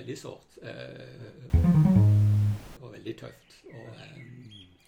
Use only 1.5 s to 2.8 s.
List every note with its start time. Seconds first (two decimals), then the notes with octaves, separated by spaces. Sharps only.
1.53 E2
1.64 F3
1.74 D#3
1.85 F#3
1.95 G#2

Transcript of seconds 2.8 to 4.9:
og veldig tøft. Og øh,